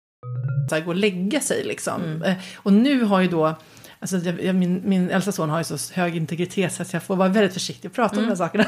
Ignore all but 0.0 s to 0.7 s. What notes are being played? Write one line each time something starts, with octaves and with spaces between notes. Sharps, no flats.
B2
C#3
D3
C#3